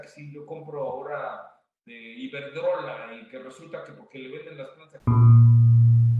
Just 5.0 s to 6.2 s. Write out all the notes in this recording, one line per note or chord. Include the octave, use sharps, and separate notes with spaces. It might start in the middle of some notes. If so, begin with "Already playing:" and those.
A#2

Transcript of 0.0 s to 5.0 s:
que si yo compro ahora de Iberdrola y que resulta que porque le venden las plantas